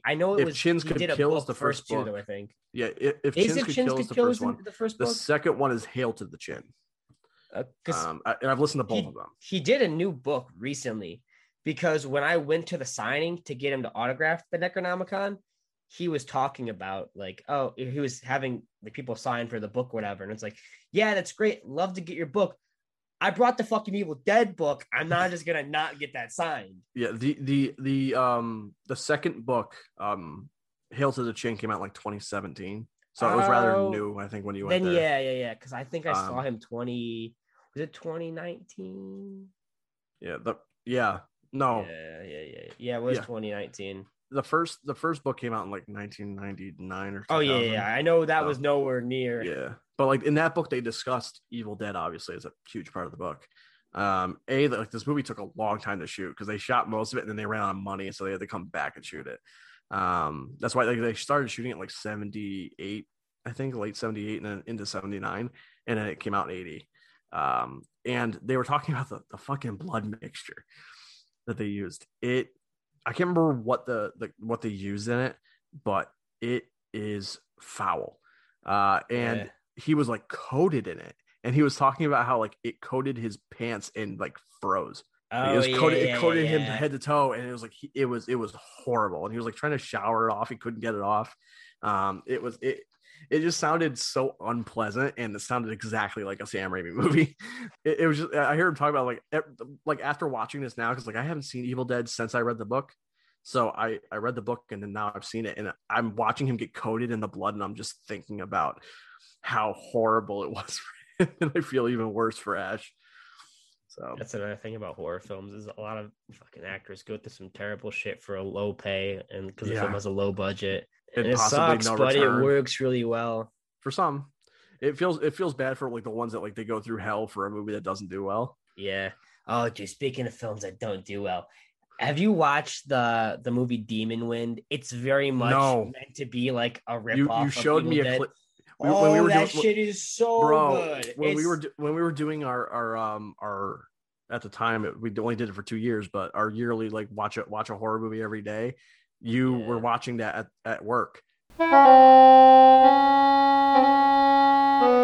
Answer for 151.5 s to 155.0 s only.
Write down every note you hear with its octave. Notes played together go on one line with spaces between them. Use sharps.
E4
C#4
C4
C#4
C4
C#4
B3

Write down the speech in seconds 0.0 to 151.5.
I know it If was. Chins Could Kill is the first book. though. I think Yeah. If, if Chins if could Chins kill could is the kill first one. the first The second one is Hail to the Chin. Because Um, I, and I've listened to both he, of them. he did a new book recently because when I went to the signing to get him to autograph the Necronomicon, he was talking about like, oh, he was having like people sign for the book, whatever. And it's like, yeah, that's great. Love to get your book. I brought the fucking Evil Dead book. I'm not just gonna not get that signed. Yeah. The the the um the second book, um, Hail to the Chin came out like 2017. So it was rather Oh, new, I think, when you went Then there. yeah, yeah, yeah. Because I think I saw Um, him 20. Was it 2019? Yeah. The yeah. No. Yeah, yeah, yeah. Yeah, it was Yeah. 2019. The first the first book came out in like 1999 or Oh yeah, yeah, I know that Oh. was nowhere near. Yeah. But like in that book, they discussed Evil Dead, obviously, as a huge part of the book. Um, A, that like this movie took a long time to shoot because they shot most of it and then they ran out of money, so they had to come back and shoot it. Um, that's why like, they started shooting it like 78, I think, late 78 and then into 79, and then it came out in 80. Um, and they were talking about the, the fucking blood mixture that they used. It I can't remember what the, the what they used in it, but it is foul. Uh, and Yeah. he was like coated in it, and he was talking about how like it coated his pants and like froze. Oh, it was yeah, coated, yeah, it coated him head to toe, and it was like he, it was it was horrible. And he was like trying to shower it off, he couldn't get it off. Um, it was it. It just sounded so unpleasant, and it sounded exactly like a Sam Raimi movie. It, it was just I hear him talk about like like after watching this now because like I haven't seen Evil Dead since I read the book, so I I read the book and then now I've seen it, and I'm watching him get coated in the blood, and I'm just thinking about how horrible it was, for him, and I feel even worse for Ash. So That's another thing about horror films is a lot of fucking actors go through some terrible shit for a low pay and because the film has a low budget. And And, it possibly sucks, but return. it works really well. for some it feels it feels bad for like the ones that like they go through hell for a movie that doesn't do well Yeah. Oh, dude, speaking of films that don't do well, have you watched the the movie Demon Wind? It's very much No. meant to be like a rip you you showed me a clip we- oh, when we were that doing- shit is so bro good. when we were when we were doing our our um our at the time it, we only did it for two years but our yearly like watch a watch a horror movie every day you Yeah. were watching that at, at work